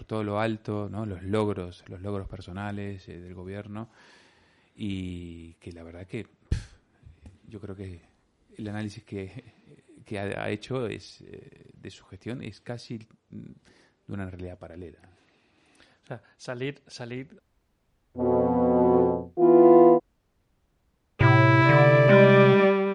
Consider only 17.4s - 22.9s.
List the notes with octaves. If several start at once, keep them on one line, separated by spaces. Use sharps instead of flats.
F2 B2
E3 B3 E4 F4
A2 C3 E4
D3 D5
G3 G#3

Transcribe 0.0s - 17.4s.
todo lo alto, ¿no? Los logros, los logros personales eh, del gobierno y que la verdad que yo creo que el análisis que, que ha, ha hecho es eh, de su gestión es casi mm, de una realidad paralela. O sea, salir, salir